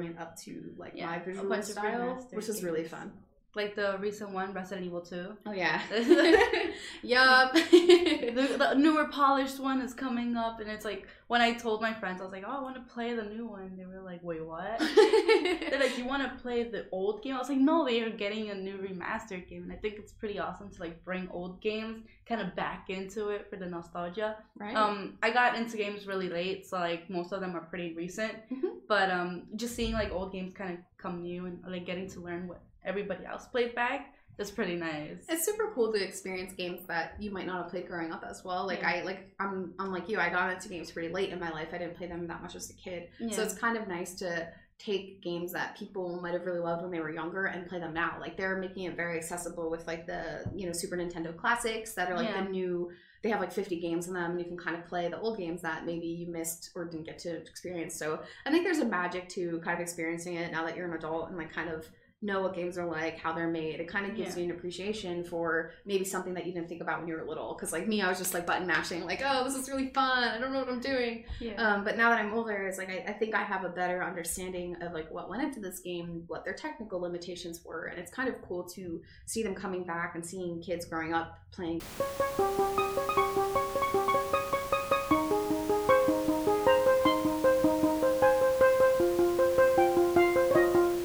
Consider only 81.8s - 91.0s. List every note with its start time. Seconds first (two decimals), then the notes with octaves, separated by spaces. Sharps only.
82.00 C#5
82.20 C#5
82.39 G4
82.59 G4
82.78 G4 D#6
82.97 C#5
83.09 D#6
83.17 G4 C#6
83.36 G4
83.55 C#5 C#6
83.75 C#5
83.82 C#6
83.94 G4
84.08 C#6
84.14 C#5
84.33 C#5 D#6
84.53 C#5 C#6
84.72 C#5 D#6
84.91 C#5 D#6
85.11 D#4 C#6
85.31 G#4
85.50 D#4
85.69 G#4
85.89 C5 C#6
86.08 D#4
86.28 D#4
86.47 G#4
86.67 C5 A#5
86.86 C5
87.05 D#4 C6
87.25 D#4
87.44 C5
87.64 D#4
87.83 D#4
88.03 C5
88.22 C5 G#5
88.41 C5
88.61 C5
88.80 C5
89.00 F4
89.19 F4
89.39 C5
89.58 C5
89.78 F4 G5
89.97 F4
90.16 F4 F5
90.36 C5
90.51 C#5
90.55 F4 D#5
90.75 F4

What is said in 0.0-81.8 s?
it up to like Yeah, my visual style, which is really fun. Like the recent one, Resident Evil 2. Oh yeah. yup. the, the newer polished one is coming up and it's like when i told my friends i was like oh i want to play the new one they were like wait what they're like you want to play the old game i was like no they are getting a new remastered game and i think it's pretty awesome to like bring old games kind of back into it for the nostalgia right. um i got into games really late so like most of them are pretty recent Mhm. but um just seeing like old games kind of come new and like getting to learn what everybody else played back is pretty nice It's super cool to experience games that you might not have played growing up as well. Like Yeah. I like I'm I'm like you. I got into games pretty late in my life. I didn't play them that much as a kid. So it's kind of nice to take games that people might have really loved when they were younger and play them now. Like they're making it very accessible with like the, you know, Super Nintendo classics that are like Yeah. the new they have like 50 games in them and you can kind of play the old games that maybe you missed or didn't get to experience. So I think there's a magic to kind of experiencing it now that you're an adult and like kind of know what games are like, how they're made. It kind of gives Yeah. you an appreciation for maybe something that you didn't think about when you were little. Because like me, I was just like button mashing, like, oh, this is really fun. I don't know what I'm doing. yeah Um, but now that I'm older, it's like I, I think I have a better understanding of like what went into this game, what their technical limitations were, and it's kind of cool to see them coming back and seeing kids growing up playing